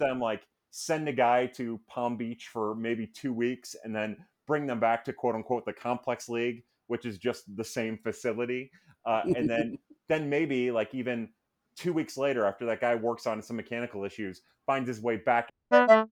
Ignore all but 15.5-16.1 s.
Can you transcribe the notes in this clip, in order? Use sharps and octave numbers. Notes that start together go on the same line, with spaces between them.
B3 D5
A3 E5